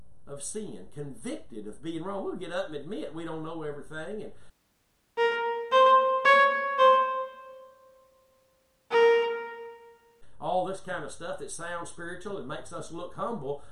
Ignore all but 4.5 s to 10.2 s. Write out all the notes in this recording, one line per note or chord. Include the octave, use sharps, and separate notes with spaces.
A#4
C5
C#5
C5
A#4